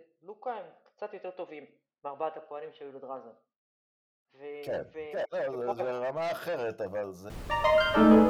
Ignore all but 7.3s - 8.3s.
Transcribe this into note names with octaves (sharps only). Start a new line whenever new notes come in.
D5 A#5
D#5 C6
F6 G6
A3 D#4 G#4 A4 D5
G#4 B4